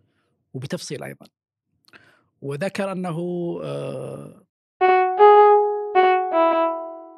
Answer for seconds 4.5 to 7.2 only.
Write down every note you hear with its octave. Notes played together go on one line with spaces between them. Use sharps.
F#4
G#4
F#4
E4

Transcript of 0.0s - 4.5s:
وبتفصيل أيضا. وذكر أنه آه،